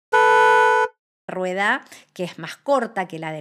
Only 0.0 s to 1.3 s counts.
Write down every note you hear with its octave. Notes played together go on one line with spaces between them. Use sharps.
A4 B4